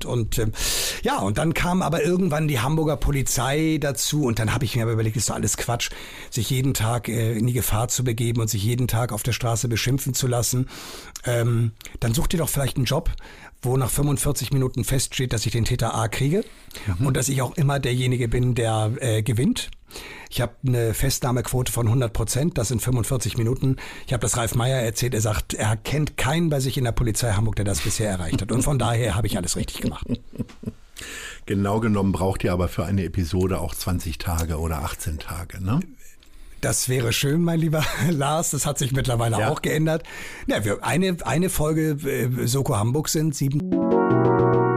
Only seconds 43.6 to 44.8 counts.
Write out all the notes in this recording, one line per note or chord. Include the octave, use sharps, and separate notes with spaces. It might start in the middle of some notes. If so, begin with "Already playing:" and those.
Already playing: F#3
C#4 E4
A#3
F#4 A#4
B2 E4 G4
F#4 A#4
B2 F#4 A#4
F#4 A#4